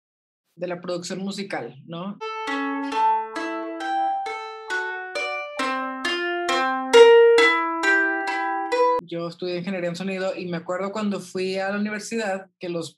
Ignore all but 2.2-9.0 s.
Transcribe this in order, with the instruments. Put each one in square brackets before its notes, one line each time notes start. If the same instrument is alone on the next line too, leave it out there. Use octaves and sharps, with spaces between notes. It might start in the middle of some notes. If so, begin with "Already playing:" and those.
Already playing: [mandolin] A4
C#4
A3
E4
G5
A4
F#4
D5
C4
F4
C4
A#4
E4
G4
E4
B4